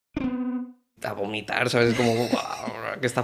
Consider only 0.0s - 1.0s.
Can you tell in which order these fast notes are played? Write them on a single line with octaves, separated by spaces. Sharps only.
D4 C4 B3